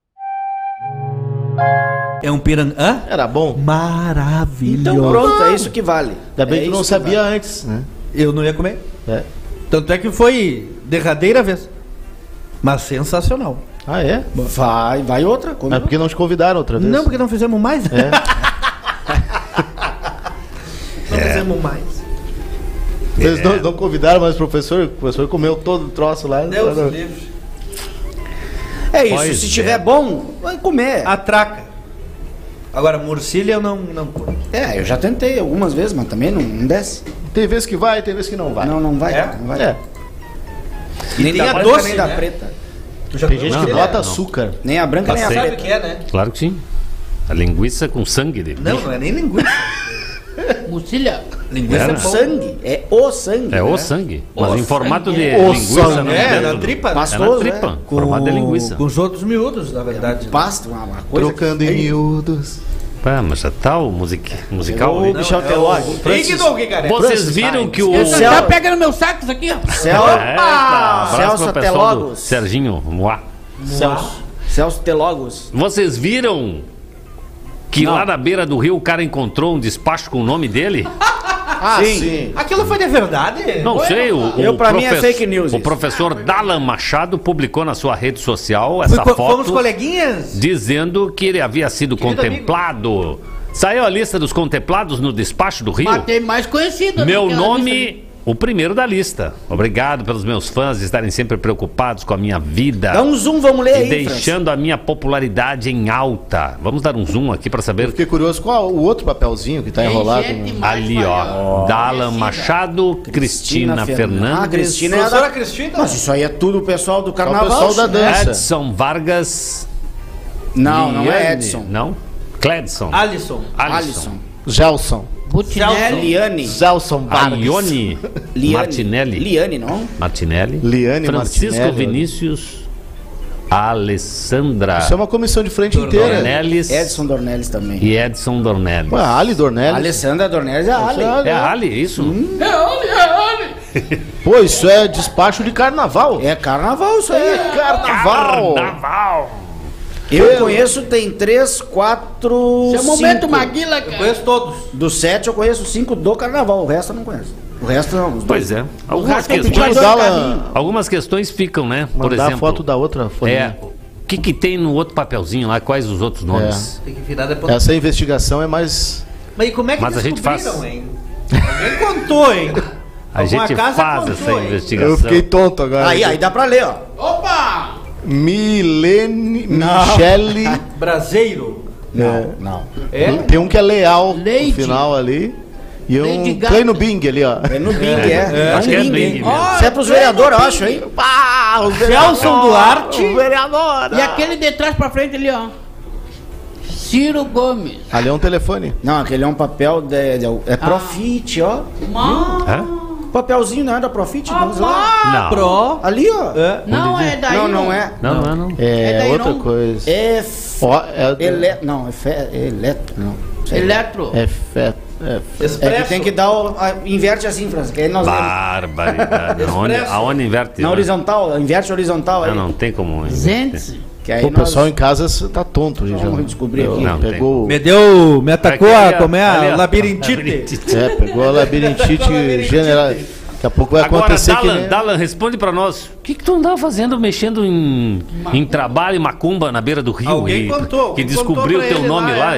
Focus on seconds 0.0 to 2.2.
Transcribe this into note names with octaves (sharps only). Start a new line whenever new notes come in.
G5
A#2 C#3
C#5 F5 G#5 C6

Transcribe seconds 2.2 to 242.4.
É um piran... Hã? Era bom? Maravilhoso. Então pronto, é isso que vale. Ainda bem É que não sabia vale. antes, né? Eu não ia comer. É. Tanto é que foi derradeira vez. Mas sensacional. Ah, é? Vai, vai outra. Come Mas por que não te convidaram outra vez? Não, porque não fizemos mais. É. Não fizemos mais. Vocês não, não convidaram, mas o professor, o professor comeu todo o troço lá. Deus Era- livre. É isso, Pois se é. tiver bom, vai comer. Atraca. Agora, morcilha eu não, não curto. É, eu já tentei algumas vezes, mas também não, não desce. Tem vezes que vai, tem vezes que não vai. Não, não vai. É? Não vai. É. Nem tem da a doce, nem da né? preta. Tu já Tem gente que morcilha? bota não. açúcar. Nem a branca, nem a Passei. Sabe o preta. que é, né? Claro que sim. A linguiça com sangue de Não, não é nem linguiça. Mucilha. Linguiça Era. é. Sangue. É o sangue. É o né? sangue. Mas O em formato sangue, de é. O linguiça. sangue. não É, na do- tripa. É na Pastoso, tripa. né? Formato de linguiça. Com os outros miúdos, na verdade. Pasta, uma, uma coisa. Trocando em miúdos. Pá, mas já tá o music, musical. Michel é o Dog, cara. Vocês Francis viram que o. Pega no meu saco isso aqui, ó. É, Celso pessoal do Telogos. Serginho. Moá. Celso. Celso Telogos. Vocês viram que lá na beira do rio o cara encontrou um despacho com o nome dele? Ah, Sim. sim. Aquilo foi de verdade? Não sei, o, Eu, o pra mim, é fake news O isso. professor Dalan Machado publicou na sua rede social Fui essa Fomos foto coleguinhas? dizendo que ele havia sido Querido contemplado. Saiu a lista dos contemplados no despacho do Rio. Mas tem mais conhecido. Meu naquela nome lista o primeiro da lista. Obrigado pelos meus fãs estarem sempre preocupados com a minha vida. Dá um zoom, vamos ler e aí, deixando a minha popularidade em alta. Vamos dar um zoom aqui para saber. Fiquei curioso qual o outro papelzinho que tá enrolado. no- Ali, ó. Dalan Machado, Cristina, Fernandes. Ah, Cristina é a da... Cristina? Mas isso aí é tudo o pessoal do carnaval. pessoal da né? dança. Edson Vargas. Não, não é Liane- Edson. Não? Cledson. Alisson. Alisson. Gelson. Butinelli. Liane. Gelson Vargas. Ione Liane. Martinelli. Liane, não? Martinelli. Liane Francisco Martinelli. Vinícius. Alessandra. Isso é uma comissão de frente inteira. Dornelles. Edson Dornelles também. E Edson Dornelles. Ué, Ali Dornelles. Alessandra Dornelles é a Ali. Ali. É Ali, isso? É Ali, é Ali. Pô, isso é despacho de carnaval. É carnaval isso aí. É carnaval. Carnaval. Eu conheço, tem três, quatro. Seu momento, cinco. Maguila, Eu cara. conheço todos. Dos sete eu conheço cinco do carnaval, o resto eu não conheço. O resto não. os dois. Pois é. Algumas é questões, algumas questões ficam, né? Por Mandar exemplo. a foto da outra folhinha. É. O que, que tem no outro papelzinho lá? Quais os outros nomes? Tem que virar depois. Essa investigação é mais. Mas e como é que Mas a gente faz- hein? Alguém contou, hein? A Alguma gente casa faz contou, essa hein? investigação. Eu fiquei tonto agora. Aí, aí dá pra ler, ó. Opa! Milene. Não. Michele. Braseiro. é. Não. É? Tem um que é leal Lady. no final ali. E Lady um Gaga. play no Bing ali, ó. É no Bing, é. É, acho um que é Bing. Isso é pros vereadores, eu acho, hein? Pá, o Gelson Duarte. O vereador. E aquele de trás pra frente ali, ó. Ciro Gomes. Ali é um telefone. Não, aquele é um papel de. de- é Profit, ó. Hã? Papelzinho não é da Profit? vamos lá. Não. Pro. Ali, ó. É. Não, é daí. Não, não é. Não, não, não. É, É da outra Iron? coisa. É. f- Ó, é, Ele... Não, é fe... é eletro. Não. Eletro. é, fe, é, É que tem que dar. O... a- Inverte assim, França. Que aí nós Barbaridade. aonde, aonde inverte? Na né? horizontal, inverte horizontal aí. Não, não tem como. Gente. Que aí O nós... pessoal em casa tá tonto, gente. Vamos descobrir aqui. Não, pegou, Me deu. Me atacou a. Como é? A labirintite. É, pegou a labirintite general. Daqui a pouco vai Agora, acontecer que Dalan, nem- Dalan, responde pra nós. O que, que tu andava fazendo mexendo em, em trabalho e macumba na beira do rio? Alguém e- contou, Que descobriu o teu nome lá, lá.